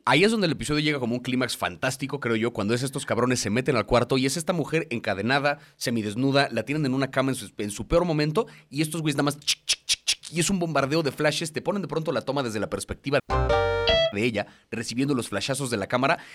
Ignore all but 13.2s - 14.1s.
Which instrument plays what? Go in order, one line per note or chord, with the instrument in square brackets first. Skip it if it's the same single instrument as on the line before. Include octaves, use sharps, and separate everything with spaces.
[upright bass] B1 [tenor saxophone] C3 [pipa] C4 D4 C5
[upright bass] F#1 D4 [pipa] G4 D5 [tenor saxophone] A#4
[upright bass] D3 D4 [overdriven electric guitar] E5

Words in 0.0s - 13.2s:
Ahí es donde el episodio llega como un clímax fantástico, creo yo, cuando es estos cabrones se meten al cuarto y es esta mujer encadenada, semidesnuda, la tienen en una cama en su, en su peor momento y estos güeyes nada más y es un bombardeo de flashes, te ponen de pronto la toma desde la perspectiva